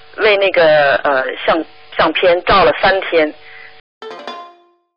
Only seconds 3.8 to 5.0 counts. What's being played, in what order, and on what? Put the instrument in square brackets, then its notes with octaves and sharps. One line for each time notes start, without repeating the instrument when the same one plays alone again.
[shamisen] A4
F3
D4
F4